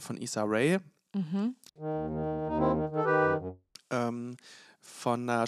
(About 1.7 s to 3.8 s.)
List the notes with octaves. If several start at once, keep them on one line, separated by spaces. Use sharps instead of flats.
D#3
D#2
D#3
D#2
D#2
D#4
D#3 C4 E4
D#3
D#3
A4
D#3 G4 B4
F#2
F#2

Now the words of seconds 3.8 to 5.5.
ähm, von einer